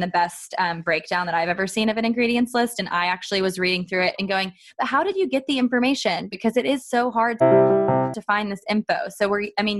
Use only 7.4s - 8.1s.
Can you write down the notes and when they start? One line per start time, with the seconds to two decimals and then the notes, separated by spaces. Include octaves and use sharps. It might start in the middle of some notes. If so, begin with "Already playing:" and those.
Already playing: C3 E4
7.51 G3
7.70 G3
7.88 C3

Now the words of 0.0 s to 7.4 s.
the best um, breakdown that i've ever seen of an ingredients list and i actually was reading through it and going but how did you get the information? Because it is so hard